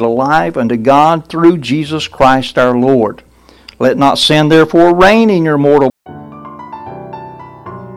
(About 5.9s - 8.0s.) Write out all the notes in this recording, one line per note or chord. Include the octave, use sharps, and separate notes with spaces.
E2 D3 A3 F#5
D6
C6
B5
A5
D2 C3 E3 G3 G5
A5
B5
B1 B2 G3 C6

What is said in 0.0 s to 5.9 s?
alive unto God through Jesus Christ our Lord. Let not sin therefore reign in your mortal